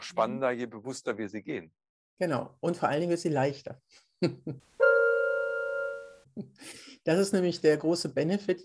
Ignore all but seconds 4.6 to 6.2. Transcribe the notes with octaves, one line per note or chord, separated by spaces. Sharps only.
A#4 C5 C#5 F6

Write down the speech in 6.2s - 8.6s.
Das ist nämlich der große Benefit.